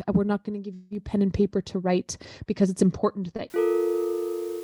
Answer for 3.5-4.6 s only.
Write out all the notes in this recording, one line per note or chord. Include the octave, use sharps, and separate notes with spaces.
F4 A4 A#4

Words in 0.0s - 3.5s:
We're not going to give you pen and paper to write because it's important that